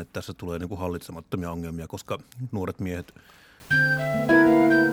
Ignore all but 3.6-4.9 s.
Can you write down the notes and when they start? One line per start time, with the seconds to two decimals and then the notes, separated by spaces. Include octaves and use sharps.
3.71 D3 C4 G6
3.99 E5
4.14 A3 B3
4.29 B3 E4 A#4 B4 G#6
4.46 A#3 F5
4.70 G6